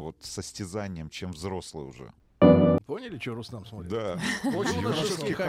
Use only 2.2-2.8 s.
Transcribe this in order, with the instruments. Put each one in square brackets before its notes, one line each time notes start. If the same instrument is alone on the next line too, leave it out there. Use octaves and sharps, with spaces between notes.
[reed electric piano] F#2 E3 B3 D4 D5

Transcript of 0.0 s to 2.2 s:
вот, состязанием, чем взрослый уже.